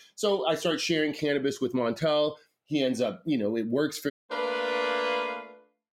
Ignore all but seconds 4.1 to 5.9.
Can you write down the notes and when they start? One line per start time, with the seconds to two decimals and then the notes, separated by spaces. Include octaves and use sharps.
4.31 A3 A#3 D4 F4 B4